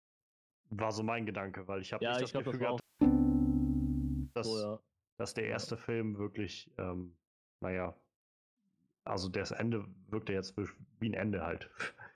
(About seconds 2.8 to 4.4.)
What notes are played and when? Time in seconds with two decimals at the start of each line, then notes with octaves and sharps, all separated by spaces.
3.01 C#2 B3 C4 D4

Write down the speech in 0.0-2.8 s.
war so mein Gedanke, weil ich habe ja, nicht ich das glaub, Gefühl das gehabt,